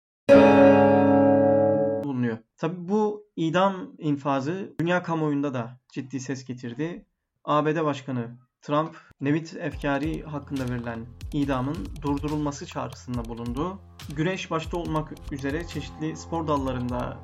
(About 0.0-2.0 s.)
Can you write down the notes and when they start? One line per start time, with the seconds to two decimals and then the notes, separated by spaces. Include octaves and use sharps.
0.29 G#2 D3 C#4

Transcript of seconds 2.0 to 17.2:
bulunuyor. Tabi bu idam infazı dünya kamuoyunda da ciddi ses getirdi. ABD Başkanı Trump, Nevit Efkari hakkında verilen idamın durdurulması çağrısında bulundu. Güreş başta olmak üzere çeşitli spor dallarında